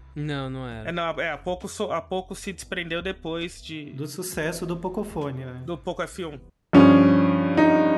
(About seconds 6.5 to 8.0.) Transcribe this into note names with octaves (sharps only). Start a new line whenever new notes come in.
G2 F3 C#4
D#4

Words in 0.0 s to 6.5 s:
Não, não era. É, não, é, há pouco, há pouco se desprendeu depois de... Do sucesso do Pocophone, né? Do Poco F1.